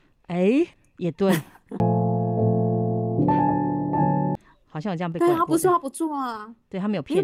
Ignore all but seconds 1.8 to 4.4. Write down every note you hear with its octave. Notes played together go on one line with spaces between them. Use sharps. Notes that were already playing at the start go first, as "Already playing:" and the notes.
Already playing: A#2 F3 A3 G#5
A#2 F3 A3
D2 D3 F#3 B3
A5
G#5
A5
A5
D2 D3 F#3 B3 G#5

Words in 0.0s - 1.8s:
哎，也对，